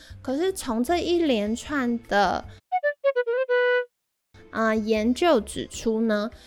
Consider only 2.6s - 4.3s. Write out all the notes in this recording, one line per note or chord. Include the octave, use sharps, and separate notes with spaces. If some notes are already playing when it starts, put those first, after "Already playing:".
F#5
D5
C#5
B4
A#4
B4
C5
B4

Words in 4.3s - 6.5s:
啊研究指出呢，